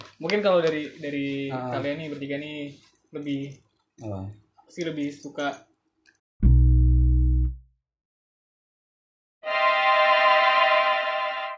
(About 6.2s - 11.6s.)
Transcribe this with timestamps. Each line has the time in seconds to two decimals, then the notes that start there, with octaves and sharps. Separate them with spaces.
6.43 B1 D#4
9.47 D#5 E5 G5 C6 F6 A6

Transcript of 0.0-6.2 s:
Mungkin kalau dari dari Ah. kalian nih bertiga nih lebih oh, sih lebih suka